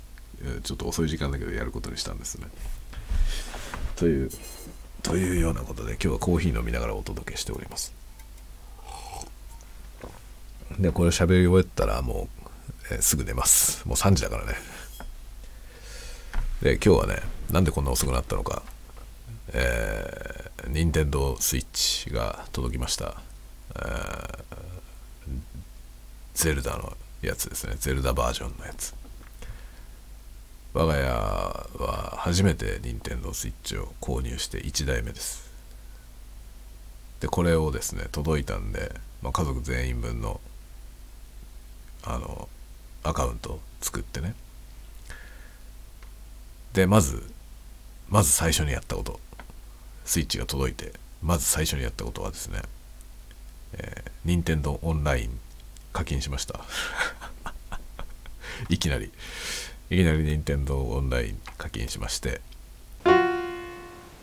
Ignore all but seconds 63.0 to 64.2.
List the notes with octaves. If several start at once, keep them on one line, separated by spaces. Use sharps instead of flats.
F4 F#4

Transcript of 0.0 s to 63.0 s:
ちょっと遅い時間だけどやることにしたんですね。というというようなことで今日はコーヒー飲みながらお届けしております。でこれ喋り終えたらもう、えー、すぐ寝ます。もう3時だからね。で今日はねなんでこんな遅くなったのか。えー、任天堂スイッチが届きました、えー、ゼルダのやつですね。ゼルダバージョンのやつ。我が家は初めて任天堂スイッチを購入して1台目です。でこれをですね届いたんで、まあ、家族全員分のあのアカウント作ってね。でまずまず最初にやったこと。スイッチが届いてまず最初にやったことはですね、えー、任天堂オンライン課金しました。いきなり。いきなり任天堂オンライン課金しまして。